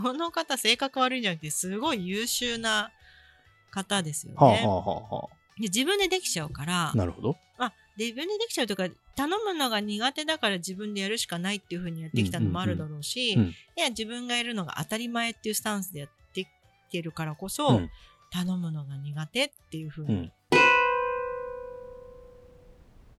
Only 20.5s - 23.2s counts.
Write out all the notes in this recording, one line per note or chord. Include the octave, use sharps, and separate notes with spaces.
B4 C5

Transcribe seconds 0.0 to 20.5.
の方、性格悪いんじゃなくて、すごい優秀な方ですよね。はあ、はあはあはで自分でできちゃうからあ、、なるほど。まあ、自分でできちゃうというか、頼むのが苦手だから自分でやるしかないっていうふうにやってきたのもあるだろうし、うんうんうんいや、自分がやるのが当たり前っていうスタンスでやってきてるからこそ、うん頼むのが苦手っていうふうにうん